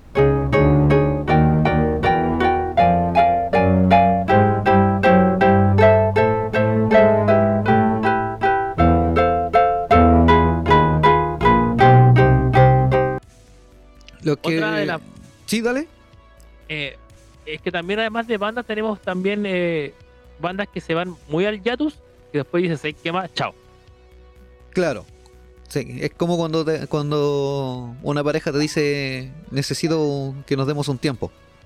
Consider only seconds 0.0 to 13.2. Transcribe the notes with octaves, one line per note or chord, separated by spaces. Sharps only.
C#2 C#3 D#4 G#4 C#5
D2 D3 D#4 G#4 C#5
D#4 G#4 C#5
D#2 D#3 F#4 A#4 D5 G5
D#2 D#3 F#4 A#4 D5 G5
E2 E3 F#4 A#4 D5 G5
F#4 A#4 D5 G5
F2 F3 A#4 D5 F5 G#5
A#4 D5 F5 G#5
F#2 F#3 A#4 D5 F5 G#5
A#4 D5 F5 G#5
G#2 G#3 E4 G4 C5
G2 G3 E4 G4 C5
F#2 F#3 E4 G4 C5
G2 G3 E4 G4 C5
A4 C5 E5
A2 A3 A4 C5 E5
A2 A3 A4 C5 E5
G#2 G#3 A4 C5 E5
E4 G4 B4
A2 A3 E4 G4 B4
E4 G4 B4
E4 G4 B4
E2 E3 A4 C5 F5
A4 C5 F5
A4 C5 F5
E2 E3 A4 C5 F5
F4 G#4 B4
D#2 D#3 F4 G#4 B4
F4 G#4 B4
A#1 A#2 F4 G#4 B4
B1 B2 D#4 G4 C5
C2 C3 D#4 G4 C5
C2 C3 D#4 G4 C5
D#4 G4 C5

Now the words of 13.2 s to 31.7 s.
Lo que... Otra de las Sí, dale. eh, es que también además de bandas tenemos también eh, bandas que se van muy al Yatus y después dices, ¿sabes qué más? Chao. Claro. Sí, es como cuando, te- cuando una pareja te dice necesito que nos demos un tiempo.